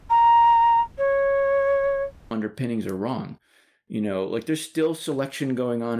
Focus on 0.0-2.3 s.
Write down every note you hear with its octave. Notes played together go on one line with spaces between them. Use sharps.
A#5
C#5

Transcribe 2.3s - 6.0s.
underpinnings are wrong. You know, like there's still selection going on.